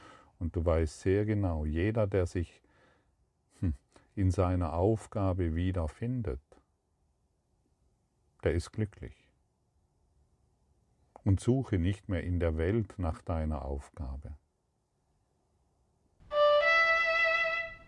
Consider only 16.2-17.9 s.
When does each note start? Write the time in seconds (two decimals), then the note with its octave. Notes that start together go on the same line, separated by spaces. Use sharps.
16.34 D5
16.64 E5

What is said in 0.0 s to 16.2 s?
Und du weißt sehr genau, jeder, der sich in seiner Aufgabe wiederfindet, der ist glücklich. Und suche nicht mehr in der Welt nach deiner Aufgabe.